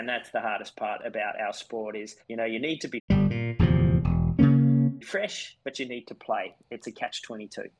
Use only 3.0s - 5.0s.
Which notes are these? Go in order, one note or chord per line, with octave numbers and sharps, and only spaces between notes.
G1 G3
A#2
D1 E2 C3 F3
E1
C#3 F#3 A#3 C#4